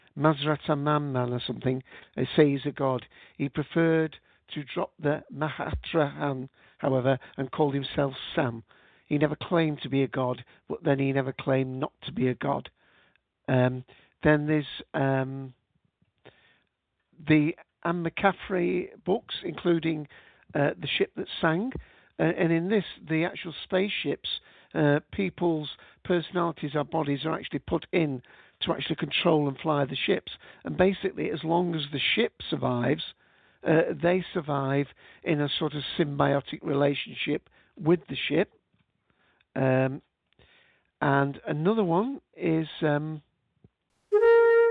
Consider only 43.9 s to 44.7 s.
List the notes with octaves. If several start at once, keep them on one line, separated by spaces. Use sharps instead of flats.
G#4
A#4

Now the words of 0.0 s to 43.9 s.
Mahasamatman or something, they say he's a god. He preferred to drop the Mahatrahan, however, and called himself Sam. He never claimed to be a god, but then he never claimed not to be a god. Um, then there's um, the Anne McCaffrey books, including uh, The Ship That Sang. Uh, and in this, the actual spaceships, uh, people's personalities or bodies are actually put in to actually control and fly the ships. And basically, as long as the ship survives, uh, they survive in a sort of symbiotic relationship with the ship. Um, and another one is. Um,